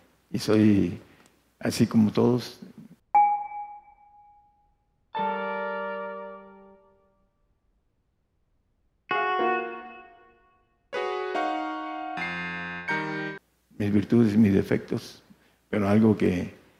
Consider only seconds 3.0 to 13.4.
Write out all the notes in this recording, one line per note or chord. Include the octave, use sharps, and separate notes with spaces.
G#5
G3 A4 A#4 D5 A5
F#4 G#4 F5
A#3 F4
F#4 G#4 B4 C#5
D#4 F5 F#5 C#6
F2 C7
D#3 G3 A#5 G6 C#7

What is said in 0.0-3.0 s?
y soy así como todos,